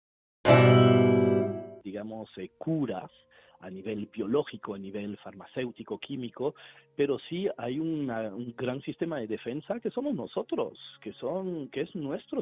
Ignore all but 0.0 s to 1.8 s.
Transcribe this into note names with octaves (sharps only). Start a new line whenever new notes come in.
G#2 B2 G3 E4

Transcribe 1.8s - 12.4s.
digamos, eh, curas a nivel biológico, a nivel farmacéutico, químico, pero sí hay un gran sistema de defensa que somos nosotros, que son, que es nuestro